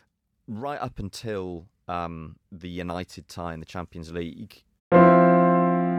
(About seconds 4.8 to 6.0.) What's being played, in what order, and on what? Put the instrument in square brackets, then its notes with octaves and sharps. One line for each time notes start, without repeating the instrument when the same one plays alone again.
[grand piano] F3 C4 E4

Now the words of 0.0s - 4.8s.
right up until um, the United tie in the Champions League.